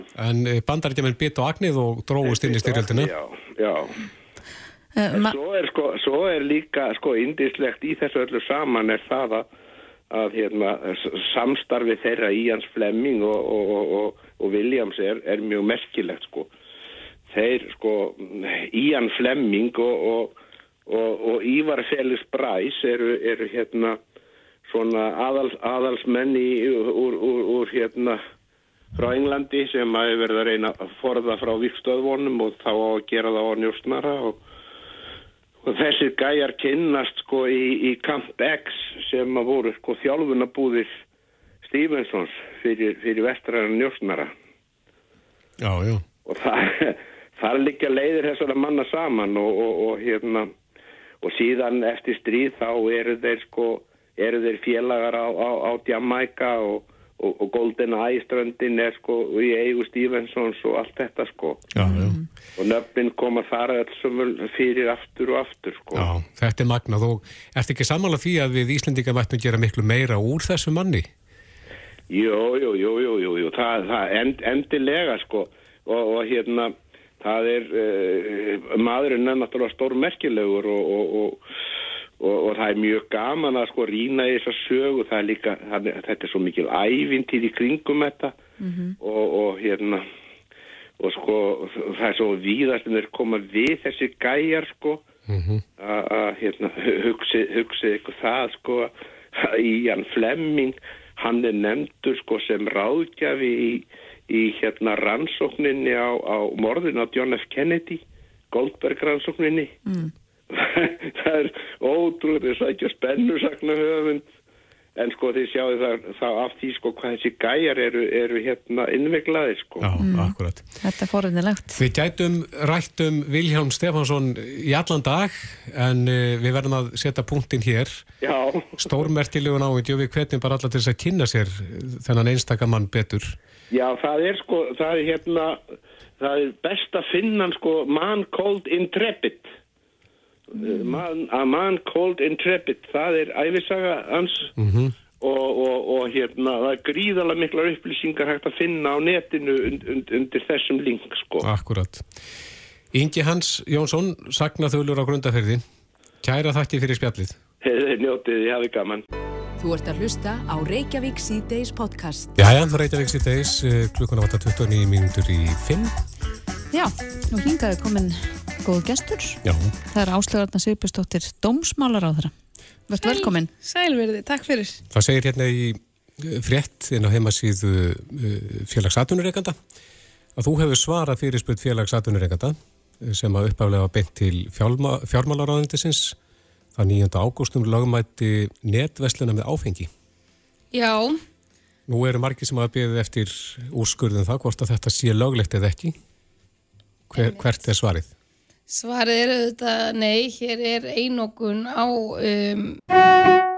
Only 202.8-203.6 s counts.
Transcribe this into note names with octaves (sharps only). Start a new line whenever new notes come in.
F#4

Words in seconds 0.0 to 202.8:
en bandaríkjaman beit á agnið og dróðust inn í styrjöldina. já, já. Uh, svo er, sko, svo er líka sko indislegt í þessu öllu saman er það að, að hérna, samstarfi þeirra Íans Flemming og, og, og, og, Williams er, er mjög merkilegt sko. Þeir sko Ían Flemming og, Ívar Felix Bræs eru, eru hérna svona aðals, aðalsmenn í, úr, úr, úr hérna frá Englandi sem hafi verið að reyna að forða frá vikstöðvonum og þá að gera það á njóstnara og Og þessir gæjar kynnast sko í, í Camp X sem að voru sko þjálfunabúðir Stevensons fyrir, fyrir vestræðan njósnara. Já, já, Og það, þar liggja leiðir þessara manna saman og, og, og hérna, og síðan eftir stríð þá eru þeir sko, eru þeir félagar á, á, á Jamaica og, og, og Golden Eye ströndin er sko í eigu Stevensons og allt þetta sko. já, já. Og nöfnin koma þar öll fyrir aftur og aftur sko. Já, þetta er magnað og ert ekki sammála því að við Íslendinga mættum gera miklu meira úr þessu manni? Jú, jú, jú, jú, jú, jú. það, það end, endilega sko og, og hérna það er uh, maðurinn er náttúrulega stórmerkilegur og, og, og, og, og það er mjög gaman að sko rýna í þessa sögu. Það er líka, það, þetta er svo mikil ævintýr í kringum þetta. Og, og hérna og sko það er svo víðast en þeir koma við þessi gæjar sko. Mm að að, hérna, hugsi, hugsi ykkur það sko að Ian Fleming hann er nefndur sko sem ráðgjafi í, í hérna rannsókninni á, á morðin á John F. Kennedy Goldberg rannsókninni mm. það er ótrúið þess að ekki spennu sakna höfund en sko þið sjáu það, það af því sko hvað þessi gæjar eru, eru hérna innveglaði sko Já, akkurat. Þetta er forðinilegt. Við gætum rætt um Vilhjálm Stefansson í allan dag en uh, við verðum að setja punktinn hér. Já, Stórmertilegun og við hvetjum bara alla til þess að kynna sér þennan einstaka mann betur. Já, það er sko, það er hérna, það er best að finna sko, man called intrepid. Man, a man called intrepid, það er æfisaga hans Mm og, og, og hérna, það er gríðalega miklar upplýsingar hægt að finna á netinu und, und, undir þessum link sko. Akkurat. Ingi Hans Jónsson, sagnaþölur á grundaferði. Kæra þakki fyrir spjallið. Þeir njótið, ég hafi gaman. Þú ert að hlusta á Reykjavík C-Days podcast. Jæja, það reyta vexti degis, klukkuna vata 29 mínútur í 5. Já, og hingaði komin góð gestur. Já, Það er áslögarna Sigurbjörnsdóttir Dómsmálar á þeirra. Vertu velkomin. Sælverði, takk fyrir. það segir hérna í eh, frétt inn á heimasíðu félagsatunureikanda að þú hefur svarað fyrirspurt félagsatunureikanda sem að uppaflega beint til fjármálaráðundisins það 9. ágústum lögumætti netvesluna með áfengi. Já, Nú eru margir sem hafa beðið eftir úrskurðum það hvort að þetta sé löglegt eða ekki. Hver, hvert er svarið? Svarið er auðvitað nei, hér er einokun á um,